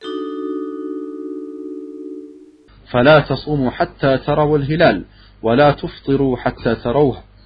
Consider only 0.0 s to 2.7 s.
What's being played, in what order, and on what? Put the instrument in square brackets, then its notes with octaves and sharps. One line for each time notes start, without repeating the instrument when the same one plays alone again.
[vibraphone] D4 D#4 F#4 A4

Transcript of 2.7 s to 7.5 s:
فلا تصوموا حتى تروا الهلال ولا تفطروا حتى تروه